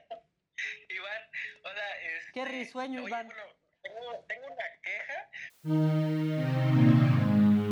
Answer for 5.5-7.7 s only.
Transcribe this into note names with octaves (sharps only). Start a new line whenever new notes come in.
D#3 D#4
D#3 D#4
C3 C4
A#2 A#3
G#2 G#3